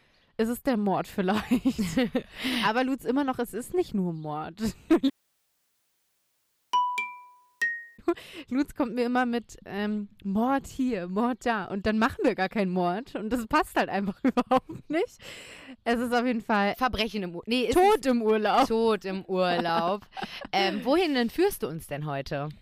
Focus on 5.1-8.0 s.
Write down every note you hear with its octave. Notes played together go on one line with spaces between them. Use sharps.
B5
D7
A#6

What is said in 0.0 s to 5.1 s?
Ist Es der Mord vielleicht. Aber Lutz immer noch, es ist nicht nur Mord.